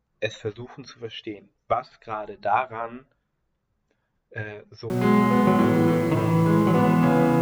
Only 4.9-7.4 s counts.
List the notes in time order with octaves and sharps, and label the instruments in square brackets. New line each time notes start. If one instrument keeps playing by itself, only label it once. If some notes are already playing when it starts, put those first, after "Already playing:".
Already playing: [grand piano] B2 [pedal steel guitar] F#3
[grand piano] G#3
B3
[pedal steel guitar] F#3
[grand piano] A2 [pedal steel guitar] E3
[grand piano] A2
[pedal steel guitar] D#3
[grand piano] A2 [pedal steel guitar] E3
[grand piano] G#3
[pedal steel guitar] F#3
[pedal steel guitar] E3 [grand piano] B3
[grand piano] C#3